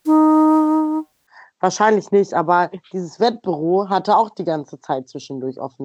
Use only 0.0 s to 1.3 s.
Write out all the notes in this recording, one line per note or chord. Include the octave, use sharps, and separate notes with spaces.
D#4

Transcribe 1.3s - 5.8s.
Wahrscheinlich nicht, aber dieses Wettbüro hatte auch die ganze Zeit zwischendurch offen.